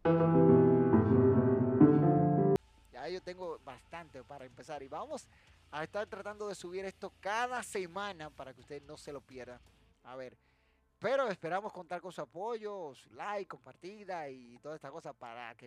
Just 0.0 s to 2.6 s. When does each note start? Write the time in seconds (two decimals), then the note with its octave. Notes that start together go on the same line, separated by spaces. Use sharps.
0.05 E3
0.20 E3
0.34 C3
0.49 B2
0.93 A2
1.10 C3
1.14 B2
1.32 C3
1.36 B2
1.58 C3
1.81 D3
2.02 F3
2.37 G3